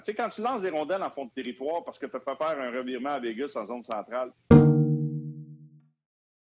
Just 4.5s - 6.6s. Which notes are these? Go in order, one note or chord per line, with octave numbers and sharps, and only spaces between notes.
D3 D#3 A#3